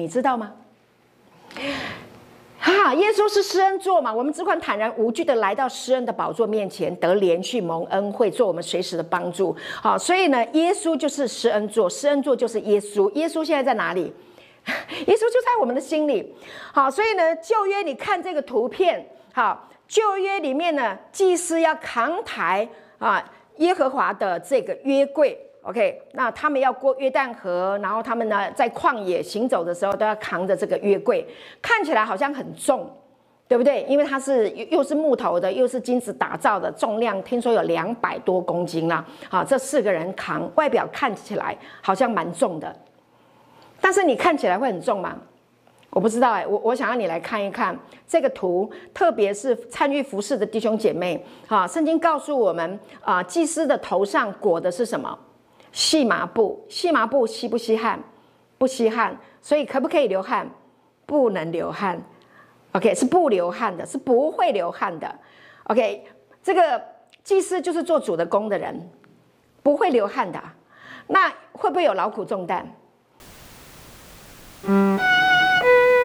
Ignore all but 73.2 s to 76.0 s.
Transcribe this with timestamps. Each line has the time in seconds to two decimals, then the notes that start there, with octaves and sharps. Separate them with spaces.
74.65 G3
75.01 F#5
75.64 B4